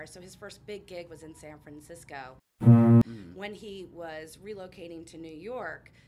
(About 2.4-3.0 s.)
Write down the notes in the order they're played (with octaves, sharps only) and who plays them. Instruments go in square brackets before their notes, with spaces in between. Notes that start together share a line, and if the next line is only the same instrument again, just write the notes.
[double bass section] A#2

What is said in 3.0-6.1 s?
Mm. When he was relocating to New York,